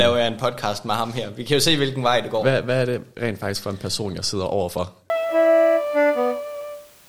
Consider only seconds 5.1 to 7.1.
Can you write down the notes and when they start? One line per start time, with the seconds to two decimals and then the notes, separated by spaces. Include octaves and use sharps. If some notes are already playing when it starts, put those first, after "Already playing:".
Already playing: E5
5.33 E4 D5
5.95 D4
6.16 B3